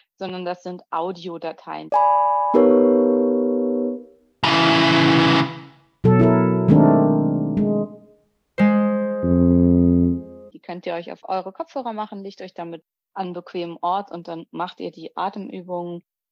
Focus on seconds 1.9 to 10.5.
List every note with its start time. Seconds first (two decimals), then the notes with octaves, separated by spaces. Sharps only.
1.92 D5 G#5 B5
2.54 B3 D#4 G4 A#4 B4 C#5
4.44 C#3 E3
6.04 B2 F#3 A4
6.19 E4 A4 A#4
6.68 D#3 G#3 A3 C4 D4 A#4
7.57 G#3
8.58 G#3 C5
9.24 F2